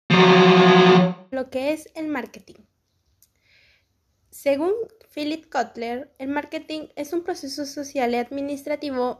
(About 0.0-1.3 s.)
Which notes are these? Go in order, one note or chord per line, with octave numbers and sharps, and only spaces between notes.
F3 F#3